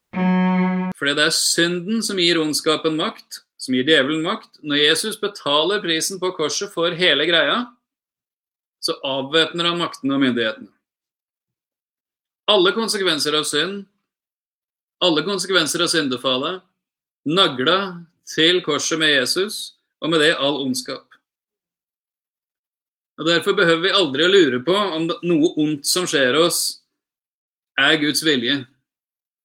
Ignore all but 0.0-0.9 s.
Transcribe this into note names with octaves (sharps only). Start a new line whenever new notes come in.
F#3